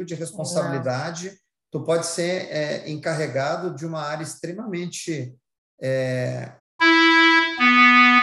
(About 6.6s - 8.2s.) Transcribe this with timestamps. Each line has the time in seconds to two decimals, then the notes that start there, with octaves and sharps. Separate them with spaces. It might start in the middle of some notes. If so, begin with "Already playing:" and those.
6.80 E4
7.59 B3